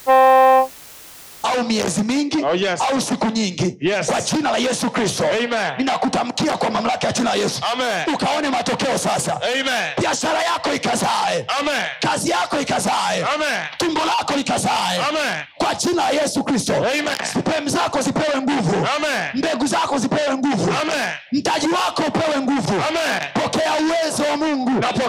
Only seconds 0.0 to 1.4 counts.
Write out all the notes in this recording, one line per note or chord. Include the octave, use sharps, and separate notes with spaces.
C4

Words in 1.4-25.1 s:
au miezi mingi Oh, yes. au siku nyingi. Yes. kwa jina la yesu kristo. Ninakutamkia kwa mamlaka ya jina la yesu. Amen. ukaone matokeo sasa. Biashara yako ikazae. Amen. kazi yako ikazae. Amen. tumbo lako likazae. Amen. kwa jina la yesu kristo. Amen. zako zipewe nguvu. Amen. mbegu zako zipewe nguvu. Amen. mtaji wako upewe nguvu. Amen. pokea uwezo wa mungu.